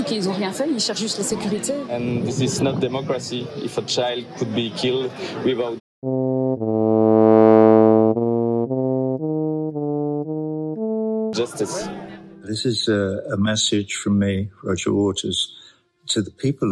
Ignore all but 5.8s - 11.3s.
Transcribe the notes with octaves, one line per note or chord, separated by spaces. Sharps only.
C3
A2
A#2
C3
D#3
D3
D#3
A3